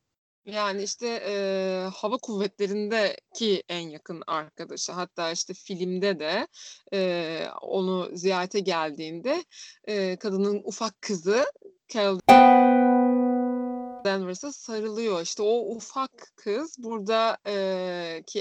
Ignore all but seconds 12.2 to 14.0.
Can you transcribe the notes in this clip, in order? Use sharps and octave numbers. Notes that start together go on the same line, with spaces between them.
B3 C5 F#5 G5